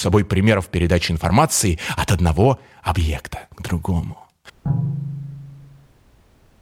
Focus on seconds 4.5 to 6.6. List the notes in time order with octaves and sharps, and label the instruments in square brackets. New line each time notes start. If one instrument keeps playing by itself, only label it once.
[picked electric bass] A#2 C#3 E3